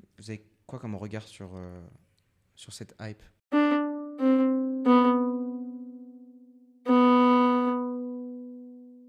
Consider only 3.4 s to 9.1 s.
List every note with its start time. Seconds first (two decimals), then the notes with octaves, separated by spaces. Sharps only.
3.53 D4
4.20 C4
4.86 B3
6.88 B3